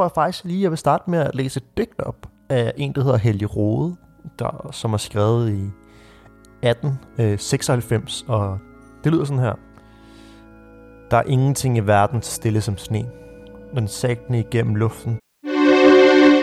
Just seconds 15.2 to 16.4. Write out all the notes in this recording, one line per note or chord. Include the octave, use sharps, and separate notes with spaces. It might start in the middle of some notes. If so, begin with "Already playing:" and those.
D4 F#4 C5